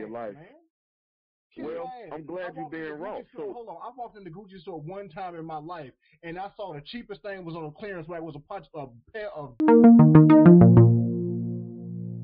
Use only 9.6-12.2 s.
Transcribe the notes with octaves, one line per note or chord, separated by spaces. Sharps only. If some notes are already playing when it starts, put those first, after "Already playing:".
Already playing: D#4
A#3
A#3
D#3
D#3
D#4
F3
A#2
A#2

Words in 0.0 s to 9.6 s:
ass, life. man. Well, I'm glad you're being raw. So hold on, I walked in the Gucci store one time in my life, and I saw the cheapest thing was on a clearance rack was a, punch, a pair of